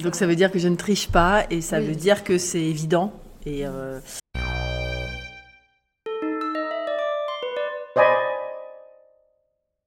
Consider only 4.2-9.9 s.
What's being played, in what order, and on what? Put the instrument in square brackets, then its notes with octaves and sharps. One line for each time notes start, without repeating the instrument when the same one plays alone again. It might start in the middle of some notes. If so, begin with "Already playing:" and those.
[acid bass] B1 [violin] G5
[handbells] A4
D#4
E6
D#5
E5
D5
D6
C6
B4
D5
[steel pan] C5 D5 D#5 G#5 B5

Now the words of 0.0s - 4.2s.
Donc ça veut dire que je ne triche pas et ça veut dire que c'est évident euh,